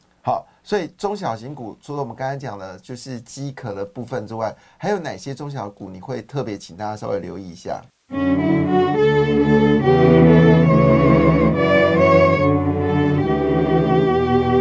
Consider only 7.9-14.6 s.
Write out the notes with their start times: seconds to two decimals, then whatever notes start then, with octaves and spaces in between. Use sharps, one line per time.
8.13 F#2 D3 C#4
8.42 E4
8.70 F#4
8.98 D2 D3 A4
9.41 A4
9.83 E2 C#3 E3 G4
10.26 A4
10.68 D2 C#3 E3 C#5
11.55 F#2 E3 D5
11.97 C#5
12.39 F#2 D3
12.83 A4
13.25 D2 C#3 E3 G4
14.10 E2 B2